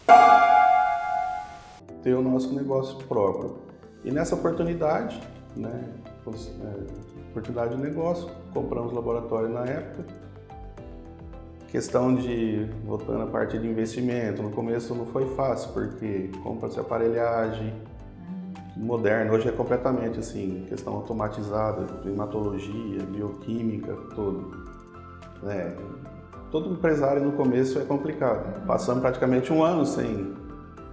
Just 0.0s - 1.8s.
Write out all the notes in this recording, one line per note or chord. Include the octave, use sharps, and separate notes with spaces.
F5 F#5 G#5 D6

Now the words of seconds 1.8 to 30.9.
ter o nosso negócio próprio. E nessa oportunidade, né, é, oportunidade de negócio, compramos laboratório na época. Questão de, voltando à parte de investimento, no começo não foi fácil, porque compra-se aparelhagem, moderno, hoje é completamente assim, questão automatizada, climatologia, bioquímica, tudo. É, todo empresário no começo é complicado. Passamos praticamente um ano sem,